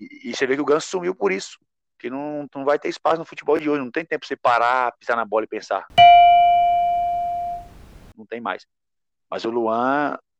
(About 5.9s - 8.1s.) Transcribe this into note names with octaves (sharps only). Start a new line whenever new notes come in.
F5 D7 F#7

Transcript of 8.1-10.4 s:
Não tem mais. Mas o Luan,